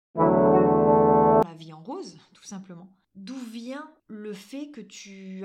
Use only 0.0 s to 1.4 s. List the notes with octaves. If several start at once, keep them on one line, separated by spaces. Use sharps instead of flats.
E2 D3 E3 F#3 A3 E4
F#3 F#4
D4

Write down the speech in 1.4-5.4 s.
la vie en rose, tout simplement. D'où vient le fait que tu